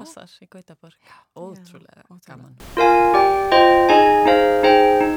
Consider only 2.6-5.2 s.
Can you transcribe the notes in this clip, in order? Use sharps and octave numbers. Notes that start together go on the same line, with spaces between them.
F4 A#4 F5 G#5
G4 D5 G5
F4 C5 D#5 G5
D#4 G#4 D#5 G#5
D#4 G#4 C5 F5
D#4 G#4 C5 G5
D#4